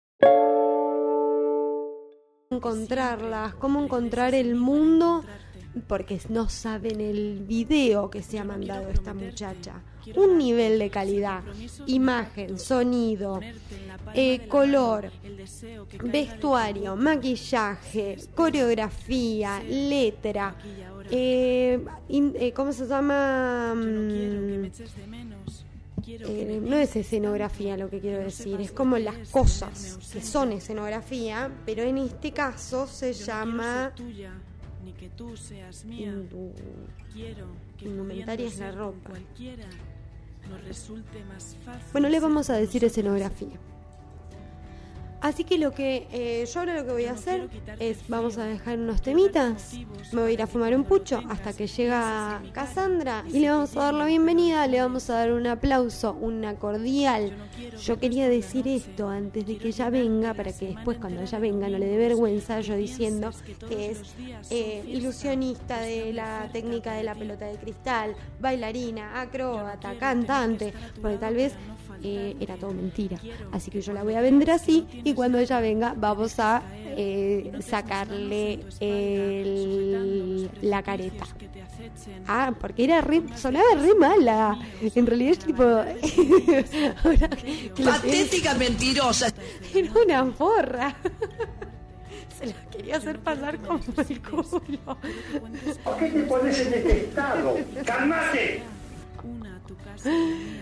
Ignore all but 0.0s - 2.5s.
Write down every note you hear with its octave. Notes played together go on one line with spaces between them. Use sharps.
D4 A4 C#5 F5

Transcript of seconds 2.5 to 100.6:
encontrarlas, cómo encontrar el mundo? Porque no saben el video que se ha mandado esta muchacha. Un nivel de calidad, imagen, sonido, eh, color, vestuario, maquillaje, coreografía, letra, eh, in- eh, ¿cómo se llama? Mm, eh, no es escenografía lo que quiero decir, es como las cosas que son escenografía, pero en este caso se llama ni que tú seas mía. Quiero que indumentaria es la ropa. Cualquiera nos resulte más fácil. Bueno, le vamos a decir escenografía. Así que lo que eh, yo ahora lo que voy a hacer es vamos a dejar unos temitas, me voy a ir a fumar un pucho hasta que llega Cassandra y le vamos a dar la bienvenida, le vamos a dar un aplauso, una cordial. Yo quería decir esto antes de que ella venga para que después cuando ella venga no le dé vergüenza yo diciendo que es eh, ilusionista de la técnica de la pelota de cristal, bailarina, acróbata, cantante, porque tal vez eh, era todo mentira. Así que yo la voy a vender así y cuando ella venga vamos a eh, sacarle el- la careta. Ah, porque era re, sonaba re mala. En realidad es tipo... ahora Patética mentirosa. era una porra. Se la quería hacer pasar como el culo. ¿Por qué te pones en este estado? ¡Cálmate! Una a tu casa.